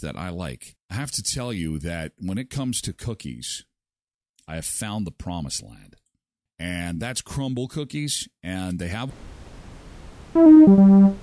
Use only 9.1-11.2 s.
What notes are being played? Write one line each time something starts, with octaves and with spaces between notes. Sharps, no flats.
E4
D#4
D#4
G3
G3